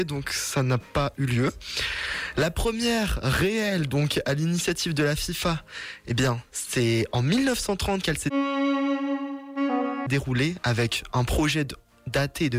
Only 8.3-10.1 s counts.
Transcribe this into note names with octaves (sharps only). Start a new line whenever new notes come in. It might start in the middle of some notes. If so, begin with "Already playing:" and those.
Already playing: C#4
C#4
B3
C#4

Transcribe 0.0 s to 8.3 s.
donc ça n'a pas eu lieu. La première réelle, donc à l'initiative de la FIFA, eh bien, c'est en 1930 qu'elle s'est